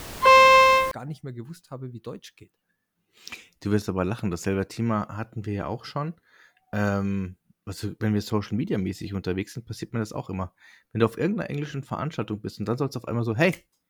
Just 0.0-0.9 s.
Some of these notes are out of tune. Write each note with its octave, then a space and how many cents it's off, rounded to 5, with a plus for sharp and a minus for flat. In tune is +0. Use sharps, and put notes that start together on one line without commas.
C5 +10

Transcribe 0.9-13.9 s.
gar nicht mehr gewusst habe, wie Deutsch geht. Du wirst aber lachen, dasselbe Thema hatten wir ja auch schon. Ähm, also wenn wir Social Media mäßig unterwegs sind, passiert mir das auch immer. Wenn du auf irgendeiner englischen Veranstaltung bist und dann sollst du auf einmal so, hey,